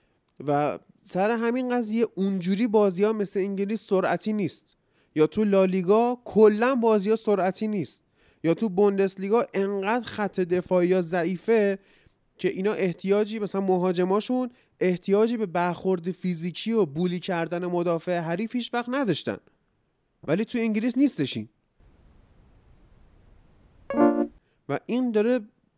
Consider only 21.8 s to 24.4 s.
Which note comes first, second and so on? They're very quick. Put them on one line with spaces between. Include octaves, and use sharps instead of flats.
C#5 A#3 D4 F4